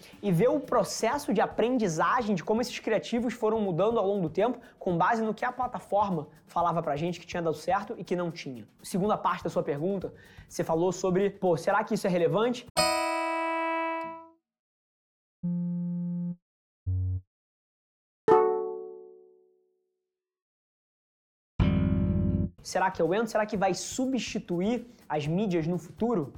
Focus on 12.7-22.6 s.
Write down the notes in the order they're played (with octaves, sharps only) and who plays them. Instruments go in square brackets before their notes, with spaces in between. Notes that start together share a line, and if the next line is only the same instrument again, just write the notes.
[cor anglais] E4 [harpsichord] D#5 F#5
[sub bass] F3
F#2
[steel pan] F#4 A4
[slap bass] G#1 F2 G3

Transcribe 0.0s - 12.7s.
E ver o processo de aprendizagem de como esses criativos foram mudando ao longo do tempo, com base no que a plataforma falava pra gente que tinha dado certo e que não tinha. Segunda parte da sua pergunta, você falou sobre, pô, será que isso é relevante?